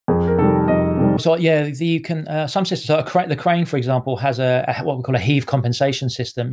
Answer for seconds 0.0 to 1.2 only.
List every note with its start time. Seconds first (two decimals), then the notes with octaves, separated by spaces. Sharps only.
0.08 F2 G#4
0.28 A#4
0.38 C3 D#3 G3 A4
0.68 F2 D#5
0.98 C3 D#3 G3